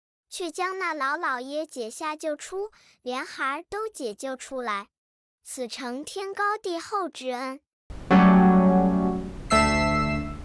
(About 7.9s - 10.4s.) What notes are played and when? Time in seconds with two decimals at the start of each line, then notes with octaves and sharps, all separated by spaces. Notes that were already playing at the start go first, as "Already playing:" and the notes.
8.11 F#3 G3 A3 C#4
9.50 D2 A3 E5 E6 C7